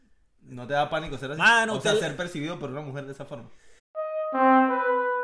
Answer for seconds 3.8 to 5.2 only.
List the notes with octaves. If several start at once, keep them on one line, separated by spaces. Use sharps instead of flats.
D#5
C4
B4